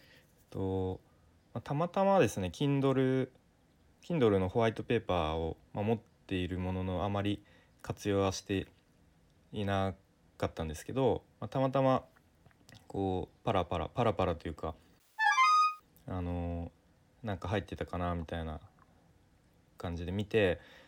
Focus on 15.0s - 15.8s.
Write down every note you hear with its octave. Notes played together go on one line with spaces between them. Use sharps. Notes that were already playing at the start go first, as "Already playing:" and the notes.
A5
G#5
D6
C6
D#6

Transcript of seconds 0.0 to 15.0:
と まあ、たまたまですね Kindle, Kindle のホワイトペーパーを、ま持っているもののあまり 活用はしていなかったんですけど、またまたまこうパラパラパラパラというか